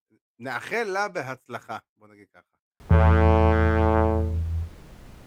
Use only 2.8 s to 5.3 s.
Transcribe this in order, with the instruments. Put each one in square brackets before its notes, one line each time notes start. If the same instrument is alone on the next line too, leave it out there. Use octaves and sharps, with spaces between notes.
[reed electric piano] E2 [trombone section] A2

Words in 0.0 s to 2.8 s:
נאחל לה בהצלחה, בוא נגיד ככה.